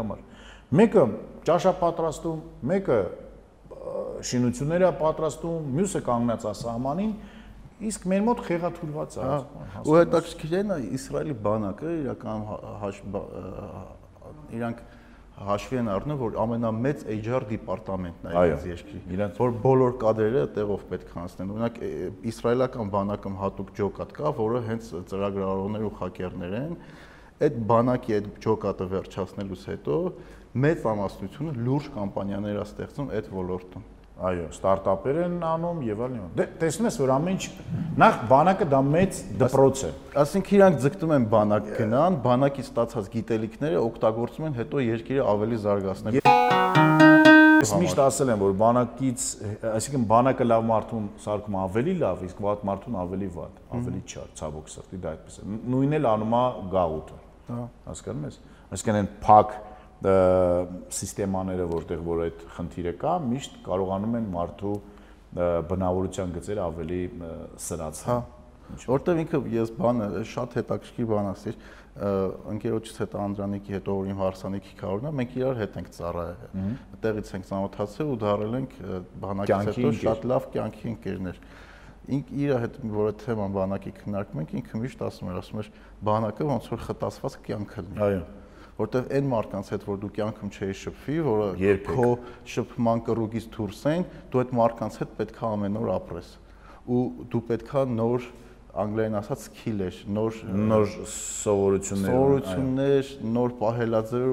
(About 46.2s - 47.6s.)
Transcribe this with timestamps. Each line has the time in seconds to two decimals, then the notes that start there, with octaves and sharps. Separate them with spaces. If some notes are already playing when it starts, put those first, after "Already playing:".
46.25 B3 G#5
46.50 F#3
46.75 D#3
47.00 D#4
47.25 D#4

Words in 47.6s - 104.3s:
Ես միշտ ասել եմ, որ բանակից, այսինքն բանակը լավ մարդուն սարքում ավելի լավ, իսկ վատ մարդուն ավելի վատ, ավելի չար, ցավոք սրտի դա այդպես է։ Նույնն էլ անում է գաղութը։ Հա, հասկանում ես։ Այսինքն այն փակ սիստեմաները, որտեղ որ այդ խնդիրը կա, միշտ կարողանում են մարդու բնավորության գծերը ավելի սրացնել։ Հա։ Որտեվ ինքը ես բանը շատ հետաքրքիր բան ասիր, ընկերոջից հետ Անդրանիկի հետ որ իմ հարսանիքի քարորնա, մենք իրար հետ ենք ծառայել։ Այդտեղից ենք ծանոթացել ու դարել ենք բանակից հետո շատ լավ կյանքի ընկերներ։ Ինք իր հետ որը թեման բանակի քննարկում ենք, ինքը միշտ ասում էր, ասում էր բանակը ոնց որ խտասված կյանք լինի։ Այո որտեվ այն մարդկանց հետ որ դու կյանքում չէի շփվի, որը քո շփման կռուգից դուրս են, դու այդ մարդկանց հետ պետքա ամեն օր ապրես։ Ու դու պետքա նոր անգլերեն ասած skill-եր, նոր նոր սովորություններ, սովորություններ, նոր պահելաձևեր